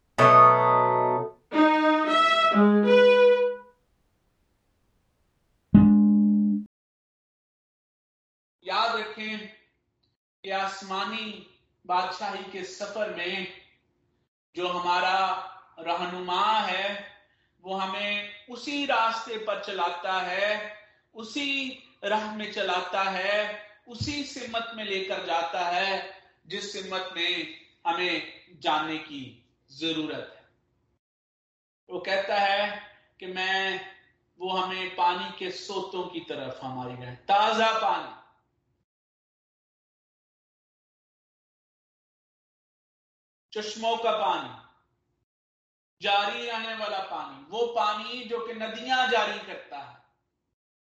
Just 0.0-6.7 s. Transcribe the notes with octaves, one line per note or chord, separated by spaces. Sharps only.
B2 F#3 A3 D#4
D#4
E5
G#3
B4
G#3 D4